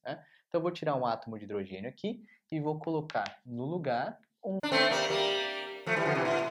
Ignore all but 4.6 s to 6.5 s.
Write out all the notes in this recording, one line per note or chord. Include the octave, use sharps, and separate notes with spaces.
D4
A3 C4
G3 A#3
G3 A#3
F3 A3
E3 G3
D3 F3
C3 E3
A2